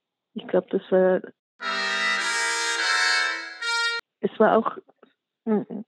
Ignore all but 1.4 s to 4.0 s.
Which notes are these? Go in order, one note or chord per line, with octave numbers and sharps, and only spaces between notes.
G3 B3 G4 A#4 E5
E4 G4 G#4 A#4
E4 A4 A#4 C5 C#5 F#5
A#4